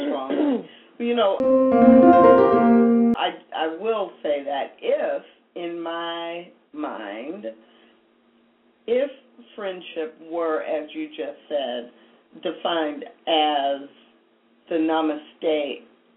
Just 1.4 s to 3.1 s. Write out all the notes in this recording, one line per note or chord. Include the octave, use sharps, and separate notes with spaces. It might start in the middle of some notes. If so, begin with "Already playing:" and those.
Already playing: C4
A#3
C4
C4
F4
C5
A#4
G4
A#3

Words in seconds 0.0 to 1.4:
strongly. you know,